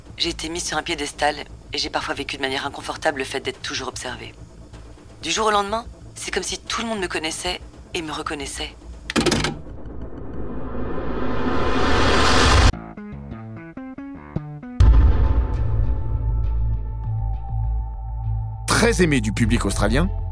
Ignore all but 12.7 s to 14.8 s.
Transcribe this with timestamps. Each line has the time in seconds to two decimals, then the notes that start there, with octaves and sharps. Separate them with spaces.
12.73 A1
12.97 G#3
13.12 C#2
13.31 A2
13.56 E3
13.77 C4
13.98 C#4
14.15 D2
14.36 D3
14.63 B3